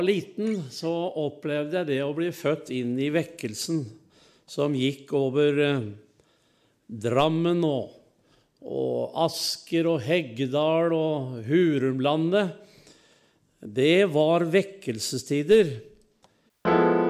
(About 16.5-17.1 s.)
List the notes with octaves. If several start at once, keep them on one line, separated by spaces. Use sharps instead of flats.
F3 G#3 B3 E4 A4